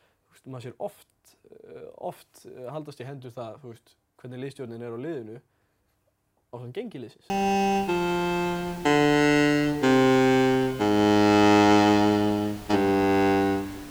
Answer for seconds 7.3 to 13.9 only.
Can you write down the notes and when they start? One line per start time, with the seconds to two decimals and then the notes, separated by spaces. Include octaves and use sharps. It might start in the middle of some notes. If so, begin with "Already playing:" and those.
Already playing: G3
7.89 F3
8.86 D3
9.82 C3
10.80 G#2
12.70 G#2
12.73 G2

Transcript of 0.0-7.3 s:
þú veist, maður sér oft, uh, oft uh, haldast í hendur það, þú veist, hvernig liðstjórnin er á liðinu á svona gengi liðsins.